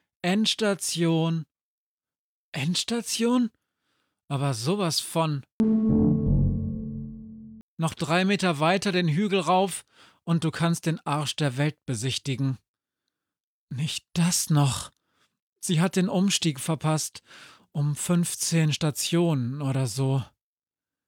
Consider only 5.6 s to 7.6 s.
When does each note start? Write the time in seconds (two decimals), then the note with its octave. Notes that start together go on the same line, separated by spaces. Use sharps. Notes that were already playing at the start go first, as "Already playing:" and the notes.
Already playing: A3
5.89 F2 D3
6.26 F#1